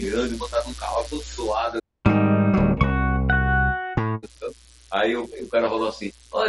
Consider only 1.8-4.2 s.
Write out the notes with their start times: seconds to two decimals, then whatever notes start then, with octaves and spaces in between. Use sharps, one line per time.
2.06 G#2 D#3 G3 D#4
2.53 D1 F#3
2.81 C2 F#4 C#6
3.30 F#4 F#5
3.97 A2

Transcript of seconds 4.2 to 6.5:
Então. Aí o, o, cara falou assim, olha,